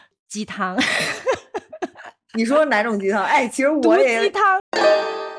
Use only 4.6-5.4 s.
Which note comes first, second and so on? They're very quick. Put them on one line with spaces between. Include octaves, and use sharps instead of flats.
A#5 A4 G#5 G4 D#5